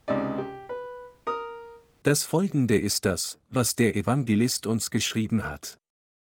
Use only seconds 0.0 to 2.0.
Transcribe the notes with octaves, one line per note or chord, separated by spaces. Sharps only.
C#2 C3 D#4 D5
G4
B4
A#4 D#6